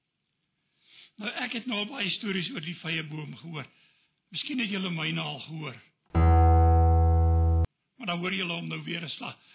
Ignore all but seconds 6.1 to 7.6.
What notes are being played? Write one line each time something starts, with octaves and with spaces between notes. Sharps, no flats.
E2